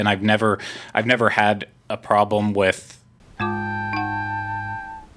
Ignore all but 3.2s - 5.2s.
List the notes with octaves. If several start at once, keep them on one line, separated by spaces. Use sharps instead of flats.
G#2 G#3 F4 G5 A5 D6
D#4 F#5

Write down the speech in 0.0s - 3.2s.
and I've never I've never had a problem with